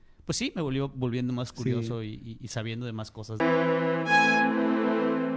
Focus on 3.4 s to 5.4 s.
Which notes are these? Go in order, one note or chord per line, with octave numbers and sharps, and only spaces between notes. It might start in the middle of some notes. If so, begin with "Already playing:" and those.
Already playing: E3 C4
E3 A3 C4 G#5